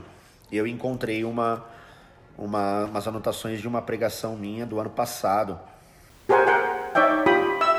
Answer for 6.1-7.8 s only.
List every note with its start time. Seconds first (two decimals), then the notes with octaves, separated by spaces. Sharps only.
6.29 G4 G#4 A#4 C5 F#5 G#5
6.47 A#4 F#5 G5
6.95 D#4 C#5 D5 E5 G5
7.26 F4 G4 G5 B5 D#6
7.61 E5 E6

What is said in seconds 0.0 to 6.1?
e eu encontrei uma uma, umas anotações de uma pregação minha do ano passado.